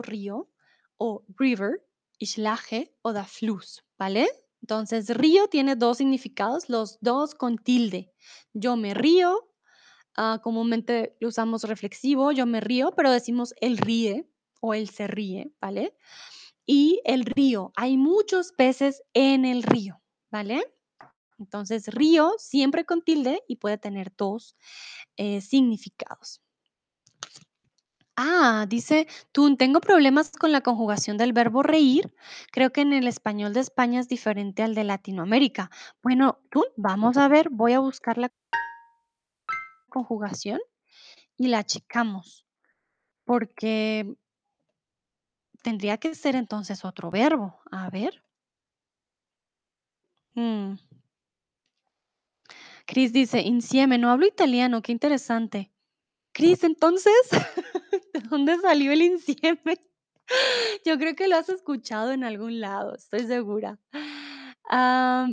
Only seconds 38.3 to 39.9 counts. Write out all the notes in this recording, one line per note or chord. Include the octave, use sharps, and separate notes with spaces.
A#5 G6 G#6 A#6
E6 G6 C7